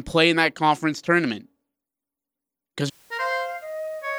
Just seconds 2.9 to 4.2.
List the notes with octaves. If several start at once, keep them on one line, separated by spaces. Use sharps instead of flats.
A#4
C5 F5
D#5
C#5 D#5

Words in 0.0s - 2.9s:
play in that conference tournament because